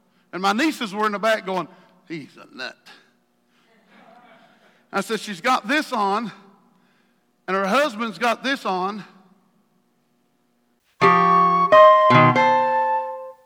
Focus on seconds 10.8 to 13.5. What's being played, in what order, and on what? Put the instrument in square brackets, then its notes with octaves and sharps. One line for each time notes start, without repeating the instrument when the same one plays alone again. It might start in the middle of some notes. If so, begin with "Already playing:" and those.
[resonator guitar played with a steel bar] F3 G4 [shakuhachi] C#6
[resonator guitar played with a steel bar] D#5 [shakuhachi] C6
[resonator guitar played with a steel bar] B2 D#3
[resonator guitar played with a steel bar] C5 [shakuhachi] A5